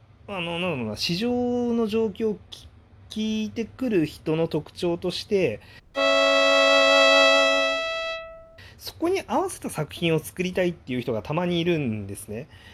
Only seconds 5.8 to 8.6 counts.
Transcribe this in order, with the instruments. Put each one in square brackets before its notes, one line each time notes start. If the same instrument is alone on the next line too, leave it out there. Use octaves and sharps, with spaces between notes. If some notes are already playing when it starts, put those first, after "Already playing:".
[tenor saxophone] C#4 [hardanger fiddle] E5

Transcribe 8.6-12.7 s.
そこに合わせた作品を作りたいっていう人がたまにいるんですね。